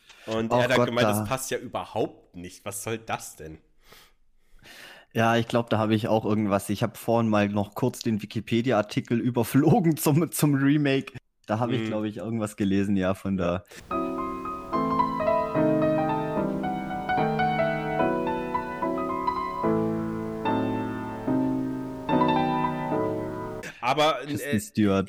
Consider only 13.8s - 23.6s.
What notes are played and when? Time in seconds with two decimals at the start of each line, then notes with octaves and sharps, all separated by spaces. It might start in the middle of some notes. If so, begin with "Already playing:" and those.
13.90 F#3 C4 E4 D#6
14.18 C6
14.45 D#6
14.72 E3 A3 C4 E4 C6
14.90 C6
14.99 B5
15.20 D#5
15.27 E5
15.54 C3 D#3 A3 D#4 D#5
15.82 D#5
15.98 G5
16.09 A5
16.36 E3 G3 C4 D#4
16.63 F#5
16.90 F#5
17.09 F#5
17.17 D#3 A3 D#4 G5
17.39 F#5
17.59 E5
17.99 F#3 B3 E4 B4
18.27 A5
18.54 B5
18.82 F#3 C4 E4 B5
18.98 D#6
19.09 C6
19.27 B5
19.36 C6
19.63 A2 E3 A3 E4
20.45 A2 F#3 A3 C4 D#4 A5
21.27 C3 F#3 C4 D#4
22.09 D#3 F#3 B3 D#4 A5
22.21 B5
22.28 A5
22.36 G5
22.64 B5
22.91 A2 F#3 A3 D#4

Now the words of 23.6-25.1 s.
Aber Kristen äh, Stewart.